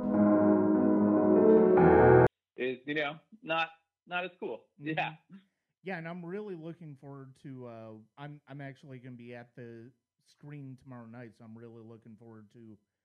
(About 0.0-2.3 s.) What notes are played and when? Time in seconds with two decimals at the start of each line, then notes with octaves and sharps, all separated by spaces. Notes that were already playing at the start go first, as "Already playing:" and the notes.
Already playing: G#2 B3
0.14 G#2
0.34 F#3
0.54 G#2
0.75 B3
0.96 G#2
1.16 F#3
1.36 A3
1.56 F#3
1.77 E2
1.99 B2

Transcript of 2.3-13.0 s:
is you know not not as cool. Mhm. Yeah. Yeah, and I'm really looking forward to. Uh, I'm I'm actually going to be at the screen tomorrow night, so I'm really looking forward to